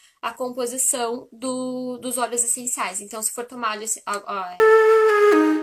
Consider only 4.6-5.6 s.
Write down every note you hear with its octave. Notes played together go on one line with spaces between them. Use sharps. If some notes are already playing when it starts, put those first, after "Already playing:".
Already playing: A4
G#4
D#4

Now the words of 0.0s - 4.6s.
a composição do, dos óleos essenciais. Então, se for tomar óleo,